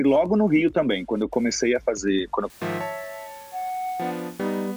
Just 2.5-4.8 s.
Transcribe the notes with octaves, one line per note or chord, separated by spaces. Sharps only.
G#2 D#3 F3 E5
C#5 A5
F#5
F3 B3 D4
G3 B3 D#4